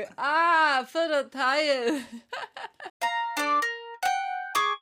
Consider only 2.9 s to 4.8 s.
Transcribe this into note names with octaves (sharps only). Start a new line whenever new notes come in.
F5 A#5
D4 A4 D5
A#4
F#5 G5
G#4 C#6 D6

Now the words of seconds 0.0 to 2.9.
Ah, vierter Teil.